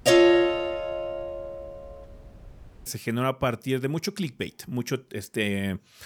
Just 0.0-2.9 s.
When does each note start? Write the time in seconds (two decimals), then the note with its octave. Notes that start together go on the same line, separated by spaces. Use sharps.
0.06 F4 A4 C#5 D#5 F5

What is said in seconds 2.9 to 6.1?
se generó a partir de mucho clickbait, mucho este